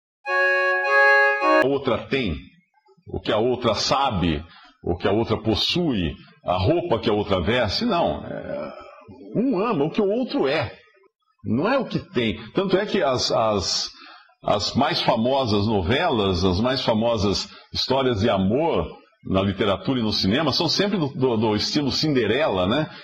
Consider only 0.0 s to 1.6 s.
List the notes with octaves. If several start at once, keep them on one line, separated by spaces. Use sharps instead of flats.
F#4 C#5 G#5
G#4 C#5 G#5
D#4 F#4 C#5 G#5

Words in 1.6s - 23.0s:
outra tem, o que a outra sabe, o que a outra possui, a roupa que a outra veste. Não. É, um ama o que o outro é. Não é o que tem. Tanto é que as, as, as mais famosas novelas, as mais famosas histórias de amor na literatura e no cinema são sempre do, do, do estilo Cinderela, né?